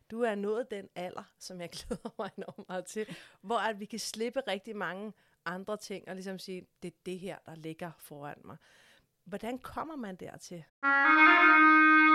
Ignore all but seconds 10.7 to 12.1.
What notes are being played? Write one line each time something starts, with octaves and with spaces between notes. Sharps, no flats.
C#4
D#4
D#4
F4
D#4
D#4